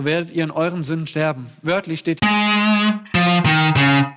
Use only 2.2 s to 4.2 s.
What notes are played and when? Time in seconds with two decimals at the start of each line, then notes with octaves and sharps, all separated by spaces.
2.23 G#3
3.15 F3
3.46 D#3
3.77 C#3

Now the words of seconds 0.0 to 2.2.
werdet ihr in euren Sünden sterben. Wörtlich steht